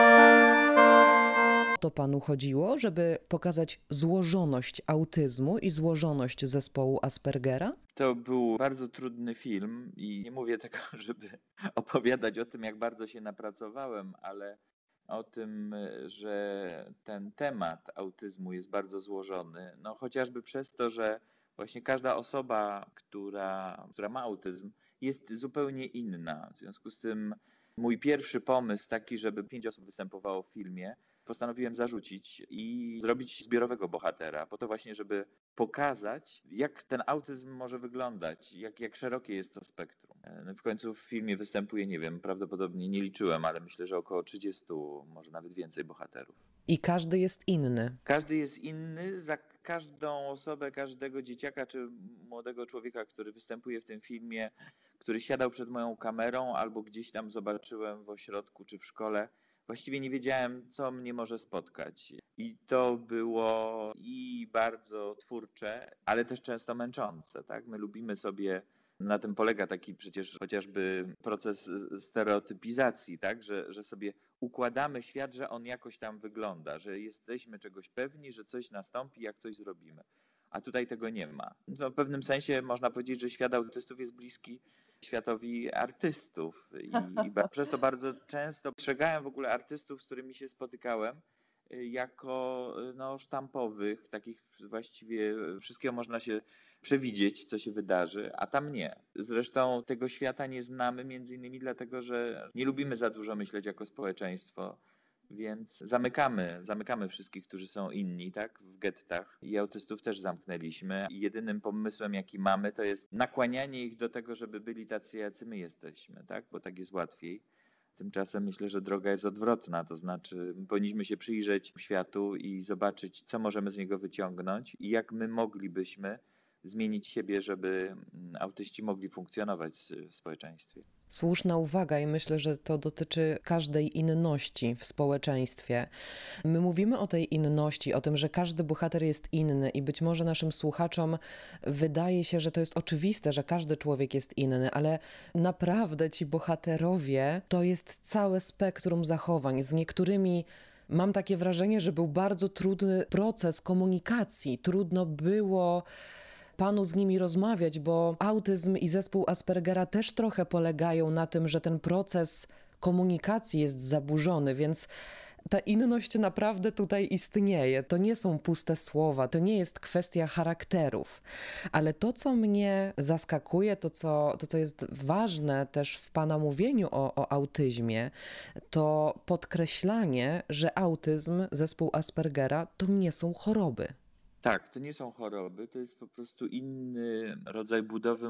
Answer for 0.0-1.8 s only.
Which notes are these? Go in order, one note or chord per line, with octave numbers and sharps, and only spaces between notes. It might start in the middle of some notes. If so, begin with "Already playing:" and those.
Already playing: A#3 D5 D6
D4
D4
A#3 C5 C6
A#3
A#3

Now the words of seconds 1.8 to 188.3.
to panu chodziło, żeby pokazać złożoność autyzmu i złożoność zespołu Aspergera? To był bardzo trudny film i nie mówię tego, żeby opowiadać o tym, jak bardzo się napracowałem, ale o tym, że ten temat autyzmu jest bardzo złożony. No chociażby przez to, że właśnie każda osoba, która, która ma autyzm, jest zupełnie inna. W związku z tym mój pierwszy pomysł taki, żeby pięć osób występowało w filmie, postanowiłem zarzucić i zrobić zbiorowego bohatera, po to właśnie, żeby pokazać, jak ten autyzm może wyglądać, jak, jak szerokie jest to spektrum. E, w końcu w filmie występuje, nie wiem, prawdopodobnie nie liczyłem, ale myślę, że około 30, może nawet więcej bohaterów. I każdy jest inny. Każdy jest inny. Za każdą osobę, każdego dzieciaka czy młodego człowieka, który występuje w tym filmie, który siadał przed moją kamerą albo gdzieś tam zobaczyłem w ośrodku czy w szkole, właściwie nie wiedziałem, co mnie może spotkać. I to było i bardzo twórcze, ale też często męczące. Tak? My lubimy sobie na tym polega taki przecież chociażby proces stereotypizacji, tak? że, że sobie układamy świat, że on jakoś tam wygląda, że jesteśmy czegoś pewni, że coś nastąpi, jak coś zrobimy. A tutaj tego nie ma. No, w pewnym sensie można powiedzieć, że świat autystów jest bliski światowi artystów. I, i przez to bardzo często przegałem w ogóle artystów, z którymi się spotykałem, jako y, no, sztampowych, takich właściwie wszystkiego można się przewidzieć, co się wydarzy, a tam nie. Zresztą tego świata nie znamy między innymi dlatego, że nie lubimy za dużo myśleć jako społeczeństwo więc zamykamy, zamykamy wszystkich, którzy są inni, tak, w gettach i autystów też zamknęliśmy. I jedynym pomysłem, jaki mamy, to jest nakłanianie ich do tego, żeby byli tacy, jacy my jesteśmy, tak, bo tak jest łatwiej. Tymczasem myślę, że droga jest odwrotna, to znaczy powinniśmy się przyjrzeć światu i zobaczyć, co możemy z niego wyciągnąć i jak my moglibyśmy zmienić siebie, żeby autyści mogli funkcjonować w społeczeństwie. Słuszna uwaga i myślę, że to dotyczy każdej inności w społeczeństwie. My mówimy o tej inności, o tym, że każdy bohater jest inny i być może naszym słuchaczom wydaje się, że to jest oczywiste, że każdy człowiek jest inny, ale naprawdę ci bohaterowie to jest całe spektrum zachowań. Z niektórymi mam takie wrażenie, że był bardzo trudny proces komunikacji. Trudno było panu z nimi rozmawiać, bo autyzm i zespół Aspergera też trochę polegają na tym, że ten proces komunikacji jest zaburzony, więc ta inność naprawdę tutaj istnieje. To nie są puste słowa, to nie jest kwestia charakterów. Ale to, co mnie zaskakuje, to co, to, co jest ważne też w Pana mówieniu o, o autyzmie, to podkreślanie, że autyzm, zespół Aspergera to nie są choroby. Tak, to nie są choroby, to jest po prostu inny rodzaj budowy